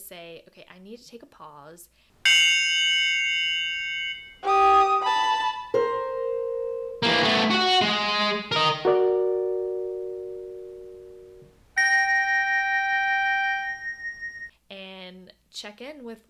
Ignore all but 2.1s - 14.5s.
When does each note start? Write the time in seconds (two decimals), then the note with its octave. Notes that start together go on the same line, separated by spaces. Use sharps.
2.25 G6 C7 C#7 F7 F#7
4.43 G4 D#6
5.02 A5 B5
5.74 A#4 C5
7.03 E3 A#3
7.23 A3 B3
7.51 F#4 F#5
7.82 G#3
8.52 A#4 D#5
8.85 F#4 A#4 D5
11.78 G5 A#6